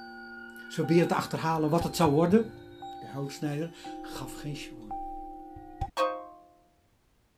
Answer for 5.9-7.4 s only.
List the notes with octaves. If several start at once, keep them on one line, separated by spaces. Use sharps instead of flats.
D#4 F4 C5 C#6